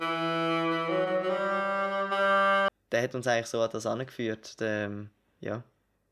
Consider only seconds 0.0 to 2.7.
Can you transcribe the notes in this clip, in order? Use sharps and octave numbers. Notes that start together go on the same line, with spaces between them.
E3
E3
F#3
F#3
F#3
G3
G3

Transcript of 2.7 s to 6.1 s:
der hat uns eigentlich so an das angeführt. Ähm, ja.